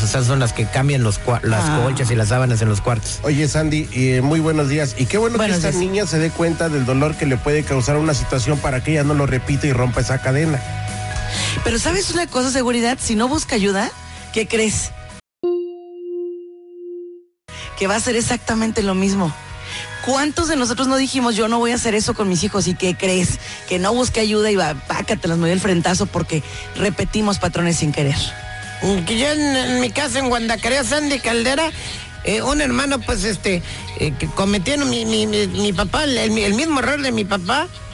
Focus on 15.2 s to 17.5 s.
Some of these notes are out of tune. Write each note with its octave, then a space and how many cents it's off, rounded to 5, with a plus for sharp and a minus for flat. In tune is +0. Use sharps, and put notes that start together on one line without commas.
F4 +10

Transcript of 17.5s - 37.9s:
Que va a ser exactamente lo mismo. ¿Cuántos de nosotros no dijimos yo no voy a hacer eso con mis hijos? ¿Y qué crees? Que no busque ayuda y va, pácate, las movió el frentazo porque repetimos patrones sin querer. Que yo en, mi casa en Guandacarea, Sandy Caldera, eh, un hermano, pues este, eh, cometieron mi, mi, mi, papá, el, el mismo error de mi papá.